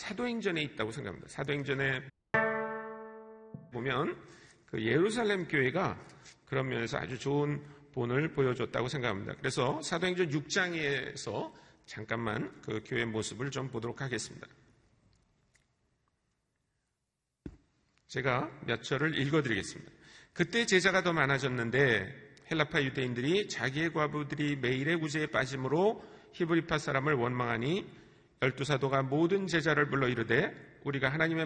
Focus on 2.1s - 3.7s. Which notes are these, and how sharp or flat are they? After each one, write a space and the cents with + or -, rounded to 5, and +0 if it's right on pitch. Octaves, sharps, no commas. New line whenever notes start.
A3 +0 A4 +25 D5 +0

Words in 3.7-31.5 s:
보면 그 예루살렘 교회가 그런 면에서 아주 좋은 본을 보여줬다고 생각합니다. 그래서 사도행전 6장에서 잠깐만 그 교회 모습을 좀 보도록 하겠습니다. 제가 몇 절을 읽어드리겠습니다. 그때 제자가 더 많아졌는데 헬라파 유대인들이 자기의 과부들이 매일의 구제에 빠짐으로 히브리파 사람을 원망하니 열두 사도가 모든 제자를 불러 이르되 우리가 하나님의